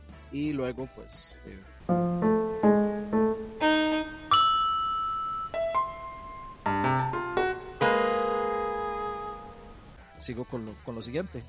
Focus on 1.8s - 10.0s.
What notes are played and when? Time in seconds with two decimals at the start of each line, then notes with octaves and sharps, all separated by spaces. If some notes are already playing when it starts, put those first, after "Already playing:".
1.89 F3
2.22 A3
2.63 G#3
3.13 A3
3.61 D#4
4.31 D6 E6 F#7
5.54 E5
5.75 C6
6.66 G2
6.84 C3
6.99 A5
7.13 F4
7.37 F#4
7.81 G#3 A#3 G#4 B4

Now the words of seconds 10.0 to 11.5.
sigo con lo, con lo siguiente.